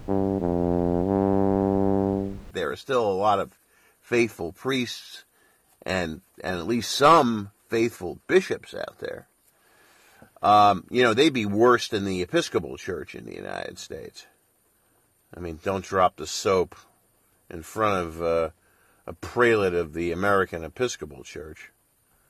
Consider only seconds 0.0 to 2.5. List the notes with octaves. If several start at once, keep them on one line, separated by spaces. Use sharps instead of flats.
G2
F2
G2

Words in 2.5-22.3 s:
there are still a lot of faithful priests and, and at least some faithful bishops out there, um, you know, they'd be worse than the Episcopal Church in the United States. I mean, don't drop the soap in front of uh, a prelate of the American Episcopal Church.